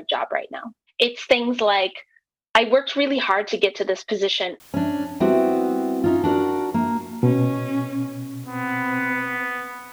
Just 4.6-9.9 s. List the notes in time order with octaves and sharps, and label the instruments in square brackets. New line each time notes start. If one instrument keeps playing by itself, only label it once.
[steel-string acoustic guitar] C#4 D4
G3 B3 C4 E4 F#4
C#4 D#4 F4
D4 F#4 A#4 D5
A#3
[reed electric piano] B2 [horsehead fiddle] C#4
[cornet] B3 [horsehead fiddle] C4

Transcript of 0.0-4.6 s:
a job right now. It's things like I worked really hard to get to this position,